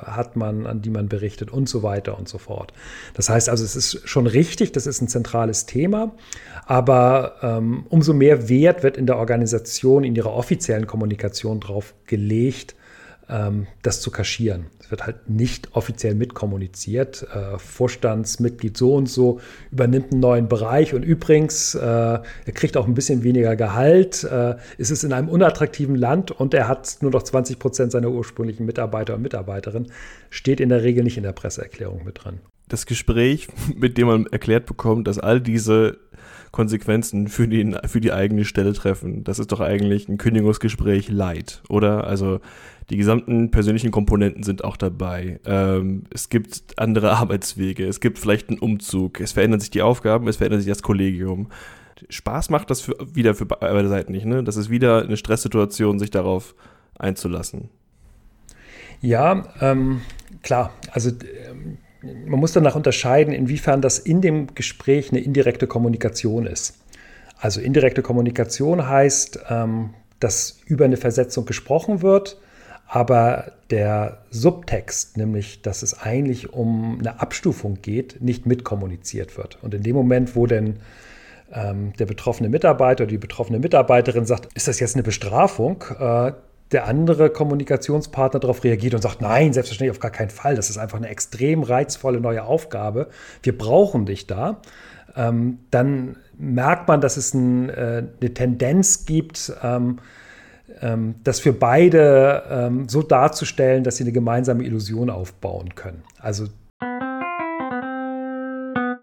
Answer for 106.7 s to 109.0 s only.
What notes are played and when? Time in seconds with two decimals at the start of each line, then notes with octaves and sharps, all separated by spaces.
106.82 B3
107.01 C4
107.21 F4
107.39 E4
107.60 C4
107.71 B3
107.82 C4
108.76 B3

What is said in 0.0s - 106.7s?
hat man, an die man berichtet und so weiter und so fort. Das heißt also, es ist schon richtig, das ist ein zentrales Thema, aber ähm, umso mehr Wert wird in der Organisation, in ihrer offiziellen Kommunikation drauf gelegt, das zu kaschieren. Es wird halt nicht offiziell mitkommuniziert. Äh, Vorstandsmitglied so und so übernimmt einen neuen Bereich und übrigens, äh, er kriegt auch ein bisschen weniger Gehalt, äh, ist es in einem unattraktiven Land und er hat nur noch 20 Prozent seiner ursprünglichen Mitarbeiter und Mitarbeiterinnen, steht in der Regel nicht in der Presseerklärung mit drin. Das Gespräch, mit dem man erklärt bekommt, dass all diese Konsequenzen für die, für die eigene Stelle treffen. Das ist doch eigentlich ein Kündigungsgespräch light, oder? Also die gesamten persönlichen Komponenten sind auch dabei. Ähm, es gibt andere Arbeitswege, es gibt vielleicht einen Umzug, es verändern sich die Aufgaben, es verändert sich das Kollegium. Spaß macht das für, wieder für beide Seiten nicht, ne? Das ist wieder eine Stresssituation, sich darauf einzulassen. Ja, ähm, klar. Also ähm, man muss danach unterscheiden, inwiefern das in dem Gespräch eine indirekte Kommunikation ist. Also indirekte Kommunikation heißt, ähm, dass über eine Versetzung gesprochen wird, aber der Subtext, nämlich dass es eigentlich um eine Abstufung geht, nicht mitkommuniziert wird. Und in dem Moment, wo denn ähm, der betroffene Mitarbeiter oder die betroffene Mitarbeiterin sagt, ist das jetzt eine Bestrafung? Äh, der andere Kommunikationspartner darauf reagiert und sagt, nein, selbstverständlich auf gar keinen Fall. Das ist einfach eine extrem reizvolle neue Aufgabe. Wir brauchen dich da. Ähm, dann merkt man, dass es ein, äh, eine Tendenz gibt, ähm, ähm, das für beide ähm, so darzustellen, dass sie eine gemeinsame Illusion aufbauen können. Also